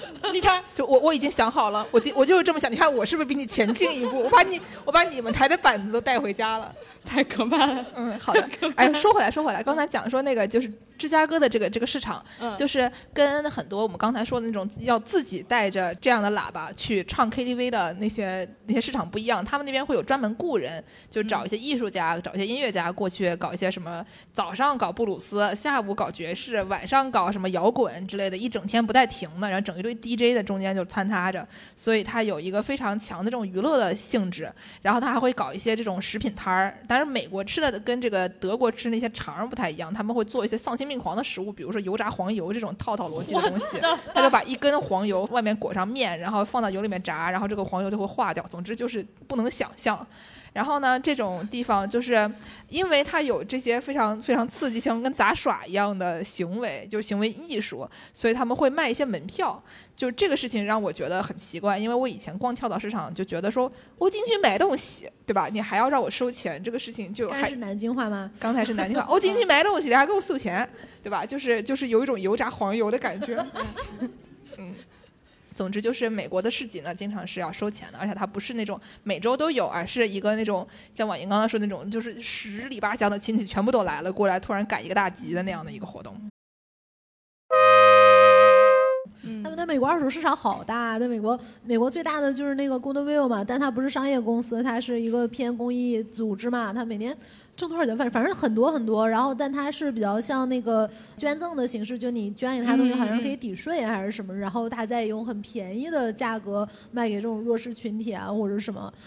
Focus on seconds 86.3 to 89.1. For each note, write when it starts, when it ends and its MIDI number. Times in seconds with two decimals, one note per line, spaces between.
87.53 89.02 72
87.53 88.89 75